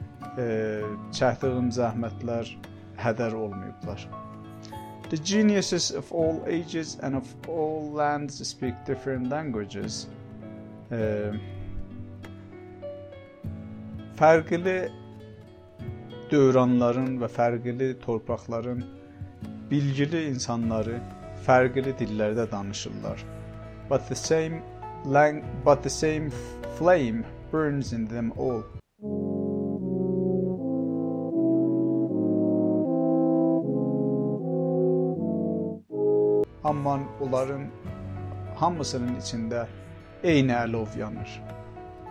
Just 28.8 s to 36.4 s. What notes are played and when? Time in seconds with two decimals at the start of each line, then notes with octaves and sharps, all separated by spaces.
29.00 F#2 C#3 G#3
29.78 C2 C3 F#3
30.53 A2 E3 C4
31.31 C3 F#3 A3 C#4 E4
32.07 A2 F#3 C4 D#4
32.84 E3 C4 E4
33.61 C#3 E3 G#3 C4
34.37 E3 C4 F#4 C5
35.14 F#2 E3 A3 D#4
35.90 C3 F#3 C4 D#4 G#4